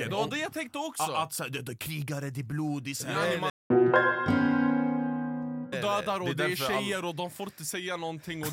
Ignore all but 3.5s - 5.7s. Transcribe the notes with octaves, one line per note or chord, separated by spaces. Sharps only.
B2 B3 F4 F#4
C5 C6 F6 G#6
D#3 B3 C#4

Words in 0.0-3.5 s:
Det Om- det jag tänkte också! Att, att det, det är krigare, det är blod, det är såhär, Yani Nej, man